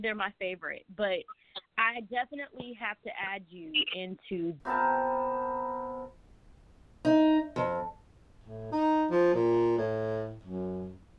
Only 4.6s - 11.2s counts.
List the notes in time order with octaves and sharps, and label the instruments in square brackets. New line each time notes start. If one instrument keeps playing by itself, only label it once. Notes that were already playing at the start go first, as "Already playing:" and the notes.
[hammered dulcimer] C3 B3 A#4 A5
[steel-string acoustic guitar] D#4
F2
[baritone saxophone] A2
D#4
F3
A#2
A2
F#2